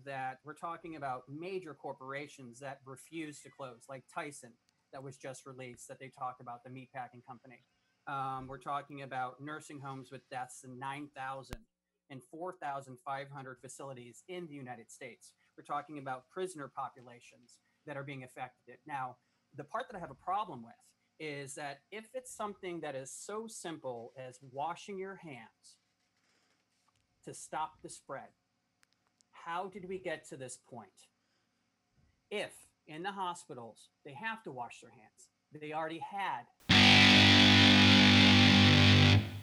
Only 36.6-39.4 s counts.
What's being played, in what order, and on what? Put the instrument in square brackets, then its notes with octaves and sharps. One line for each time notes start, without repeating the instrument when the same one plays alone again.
[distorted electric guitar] G2 B3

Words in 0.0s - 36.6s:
that we're talking about major corporations that refuse to close, like Tyson, that was just released, that they talk about the meatpacking company. Um, we're talking about nursing homes with deaths in 9,000 and 4,500 facilities in the United States. We're talking about prisoner populations that are being affected. Now, the part that I have a problem with is that if it's something that is so simple as washing your hands to stop the spread, how did we get to this point? If in the hospitals they have to wash their hands, they already had